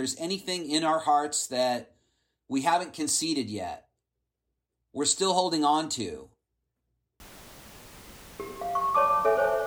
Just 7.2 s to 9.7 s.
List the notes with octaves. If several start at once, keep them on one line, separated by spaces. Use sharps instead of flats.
G4
F5
C#6
C#5 D5 A5 D6
A4 C#5 E5 G#5
C5 C#5 G#5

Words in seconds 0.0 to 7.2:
there's anything in our hearts that we haven't conceded yet, we're still holding on to,